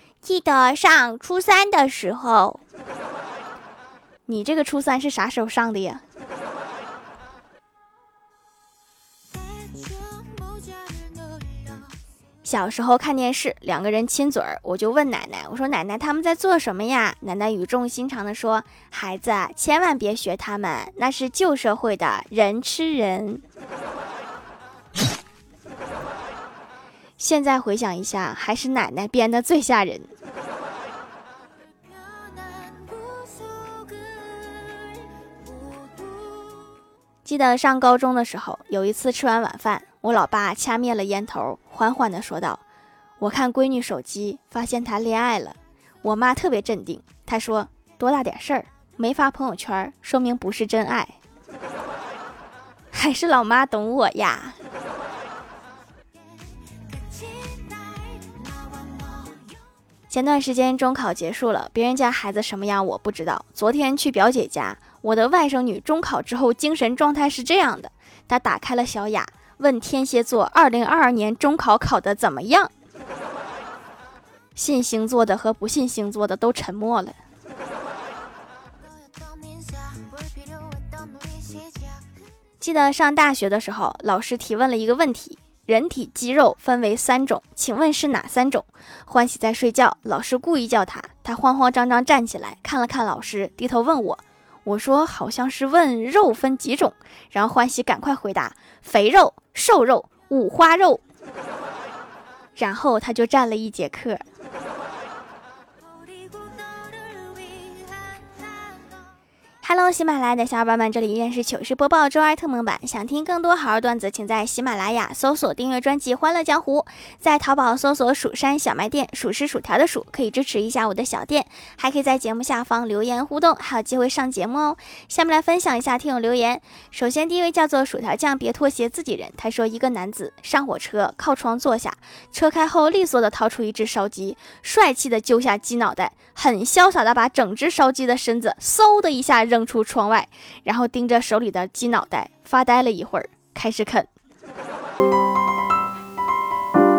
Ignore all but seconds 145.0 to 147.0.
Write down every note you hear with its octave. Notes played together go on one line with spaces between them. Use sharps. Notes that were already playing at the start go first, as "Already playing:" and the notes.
Already playing: G3 C4 G4 C6
B5
C6
C6
B5
E6
B5
C6
B5
G3 D4 F4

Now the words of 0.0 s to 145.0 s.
：“记得上初三的时候。”你这个初三是啥时候上的呀？小时候看电视，两个人亲嘴儿，我就问奶奶：“我说奶奶他们在做什么呀？”奶奶语重心长地说：“孩子，千万别学他们，那是旧社会的人吃人。”现在回想一下，还是奶奶编的最吓人。记得上高中的时候，有一次吃完晚饭。我老爸掐灭了烟头，缓缓地说道：“我看闺女手机，发现她恋爱了。”我妈特别镇定，她说：“多大点事儿，没发朋友圈，说明不是真爱。”还是老妈懂我呀。前段时间中考结束了，别人家孩子什么样我不知道。昨天去表姐家，我的外甥女中考之后精神状态是这样的：她打开了小雅。问天蝎座二零二二年中考考的怎么样？信星座的和不信星座的都沉默了。记得上大学的时候，老师提问了一个问题：人体肌肉分为三种，请问是哪三种？欢喜在睡觉，老师故意叫他，他慌慌张张站起来，看了看老师，低头问我。我说好像是问肉分几种，然后欢喜赶快回答：肥肉、瘦肉、五花肉。然后他就站了一节课。Hello，喜马拉雅的小伙伴们，这里依然是糗事播报周二特蒙版。想听更多好玩段子，请在喜马拉雅搜索订阅专辑《欢乐江湖》，在淘宝搜索“蜀山小卖店”，数是薯条的数，可以支持一下我的小店，还可以在节目下方留言互动，还有机会上节目哦。下面来分享一下听友留言。首先，第一位叫做薯条酱，别拖鞋，自己人。他说，一个男子上火车，靠窗坐下，车开后利索的掏出一只烧鸡，帅气的揪下鸡脑袋，很潇洒的把整只烧鸡的身子嗖的一下扔。扔出窗外，然后盯着手里的鸡脑袋发呆了一会儿，开始啃。